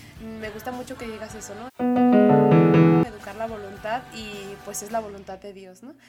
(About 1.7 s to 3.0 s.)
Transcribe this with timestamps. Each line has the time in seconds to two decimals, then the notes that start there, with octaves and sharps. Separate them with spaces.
1.79 B3
1.96 B3
2.12 G#3
2.29 D3
2.51 E3
2.74 E3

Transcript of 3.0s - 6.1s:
Educar la voluntad y pues es la voluntad de Dios, ¿no?